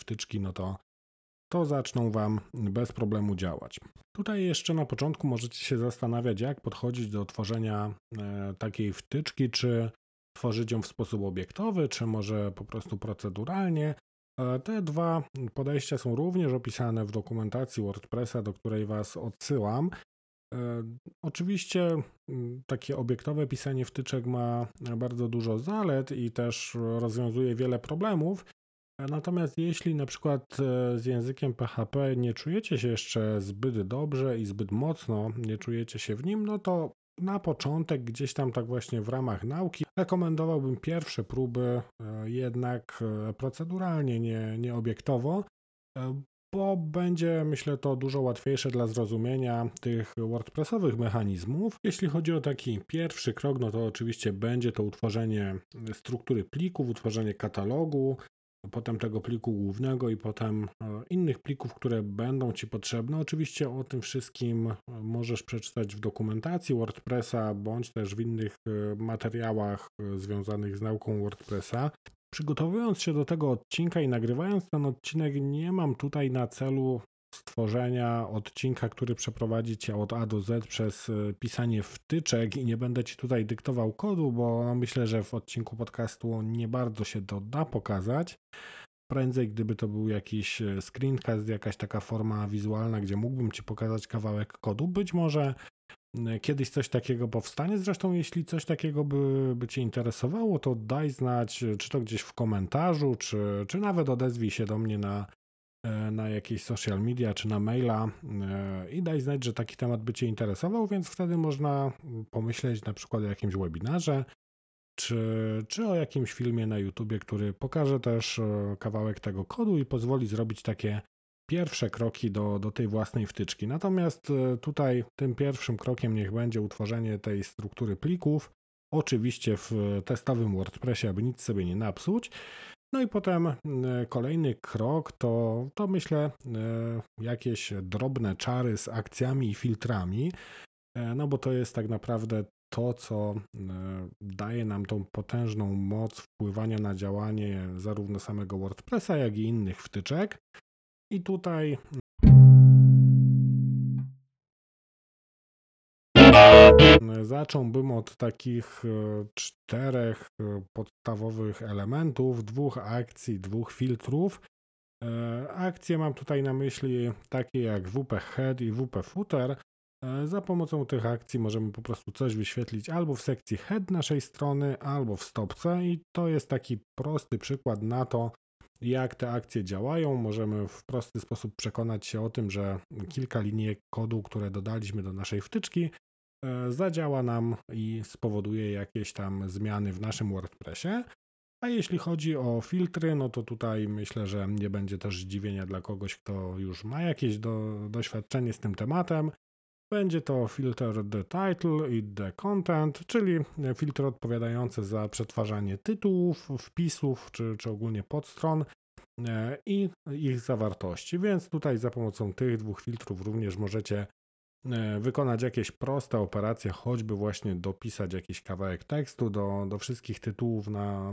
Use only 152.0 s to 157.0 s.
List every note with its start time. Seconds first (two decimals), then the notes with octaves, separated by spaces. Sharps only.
152.23 C3 G#3
156.17 C#2 C4 C#4 F4 A#4 E5
156.33 A2 D#5 F#5 G#5 D6
156.52 D2 A4 B4
156.80 D3 D#4 E4